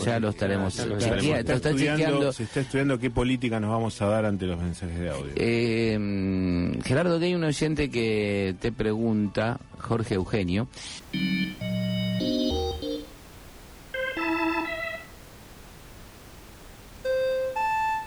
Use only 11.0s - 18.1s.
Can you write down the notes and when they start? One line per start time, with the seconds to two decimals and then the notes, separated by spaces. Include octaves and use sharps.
11.14 D3 F#3 G3 C4 D#4
11.61 A#2 F#3 D#5
12.20 B3 D4 D#4 F#4 C5 D#5
12.51 D#2 F#4 A#4 G5
12.82 D4 A#4 C5
13.94 C5
14.17 E4 A5
14.65 E5
17.05 C5
17.56 A5